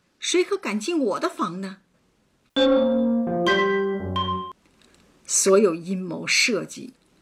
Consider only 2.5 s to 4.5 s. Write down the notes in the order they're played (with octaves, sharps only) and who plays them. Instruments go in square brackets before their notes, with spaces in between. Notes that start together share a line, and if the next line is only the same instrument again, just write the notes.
[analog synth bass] C#4 [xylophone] C5
[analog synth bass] A#3
F3
[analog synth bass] G3 [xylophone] C6 G6 B6
[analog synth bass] F#2
[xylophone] C6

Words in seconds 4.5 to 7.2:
所有阴谋设计，